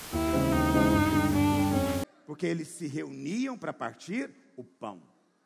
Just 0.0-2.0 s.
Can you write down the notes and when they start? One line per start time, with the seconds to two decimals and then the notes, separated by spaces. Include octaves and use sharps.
0.12 D#2 E4
0.33 C#3 E3 G#3 C4
0.52 D#2 D#4
0.73 C#3 E3 G#3 C4
0.93 G2
1.13 D3 G3
1.33 G2 D4
1.53 D3 G3
1.73 F2 C#4